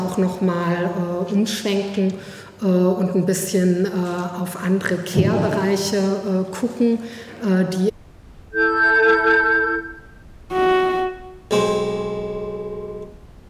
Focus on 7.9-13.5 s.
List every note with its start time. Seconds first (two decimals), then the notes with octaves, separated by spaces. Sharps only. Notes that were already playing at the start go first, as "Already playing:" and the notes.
8.53 E4 A4 G6
10.53 F#4
11.51 B1 G#3 C4